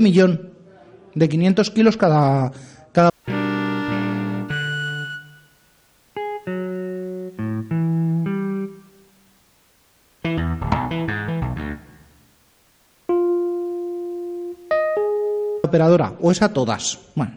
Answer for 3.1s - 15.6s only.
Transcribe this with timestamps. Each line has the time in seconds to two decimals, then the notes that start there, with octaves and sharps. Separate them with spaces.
3.28 B2 G3 D4 A#4
3.88 A#2 G3
4.50 D3 F#6
6.17 G#4
6.47 F#3
7.39 A2
7.71 E3
8.26 G3
10.24 E3
10.37 E2
10.61 D1
10.75 B1
10.91 E3
11.08 G#2
11.28 E3
11.41 B1
11.56 D2
13.09 F4
14.71 D#5
14.97 G#4